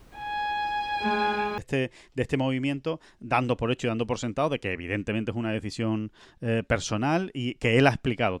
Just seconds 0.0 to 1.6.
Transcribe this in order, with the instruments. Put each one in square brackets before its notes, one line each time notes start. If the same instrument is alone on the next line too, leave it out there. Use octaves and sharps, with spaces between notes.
[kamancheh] G#5
[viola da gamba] G#3